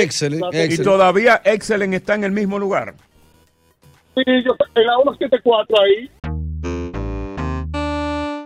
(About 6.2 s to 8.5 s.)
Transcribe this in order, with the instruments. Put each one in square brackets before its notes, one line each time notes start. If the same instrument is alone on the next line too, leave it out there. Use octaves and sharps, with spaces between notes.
[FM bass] D#2
[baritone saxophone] F2
[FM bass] A1 [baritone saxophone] G2
[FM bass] D#2 [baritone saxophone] C3
[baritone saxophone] D4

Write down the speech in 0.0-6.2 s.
Excelente. Y todavía Excellent está en el mismo lugar. Sí, yo en la 174 ahí.